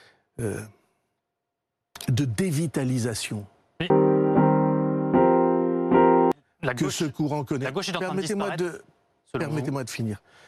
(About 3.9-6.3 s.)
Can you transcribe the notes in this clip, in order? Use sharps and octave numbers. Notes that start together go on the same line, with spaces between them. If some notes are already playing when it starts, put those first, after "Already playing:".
Already playing: D#3 G3 C4 G4 A#4
D#3 G3 C4 G4 A#4
F3 C4 G4 A#4
F3 C4 G4 A#4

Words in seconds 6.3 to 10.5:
que ce courant connaît. Permettez-moi de, permettez-moi de finir.